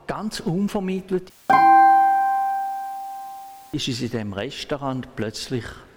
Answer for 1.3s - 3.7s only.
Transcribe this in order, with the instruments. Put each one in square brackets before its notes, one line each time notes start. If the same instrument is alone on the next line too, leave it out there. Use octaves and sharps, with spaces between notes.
[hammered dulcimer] G5 C6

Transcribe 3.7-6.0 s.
ist es in dem Restaurant plötzlich